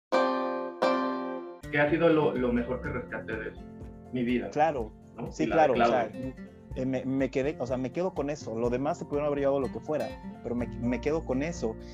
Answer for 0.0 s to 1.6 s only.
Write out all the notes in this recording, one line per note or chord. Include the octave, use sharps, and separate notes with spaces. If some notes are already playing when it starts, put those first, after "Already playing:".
F3 C4 G4 D5
F3 C4 G4 D5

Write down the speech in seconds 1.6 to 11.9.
que ha sido lo, lo, mejor que rescaté de eso, mi vida. Claro, sí, claro. O sea, eh, me, me, quedé, o sea, me quedo con eso. Lo demás se pudieron haber llevado lo que fuera, pero me, me quedo con eso.